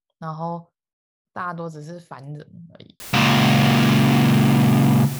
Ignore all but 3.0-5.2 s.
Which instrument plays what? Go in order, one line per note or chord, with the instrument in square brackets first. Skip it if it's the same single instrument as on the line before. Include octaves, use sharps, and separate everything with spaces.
[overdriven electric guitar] C#2 A#2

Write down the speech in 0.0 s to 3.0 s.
然后大家都只是凡人而已。